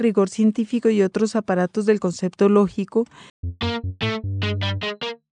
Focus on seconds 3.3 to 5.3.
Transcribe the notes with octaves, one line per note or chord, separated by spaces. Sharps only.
F2
F#2 A#3
F#2
A2 A3
G2
G#3
G3
G#3
A#3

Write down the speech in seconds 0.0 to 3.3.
rigor científico y otros aparatos del concepto lógico,